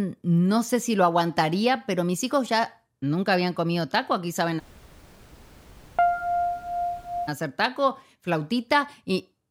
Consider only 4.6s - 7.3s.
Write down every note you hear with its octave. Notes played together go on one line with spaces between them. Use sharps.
F5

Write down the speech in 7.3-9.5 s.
hacer taco, flautita y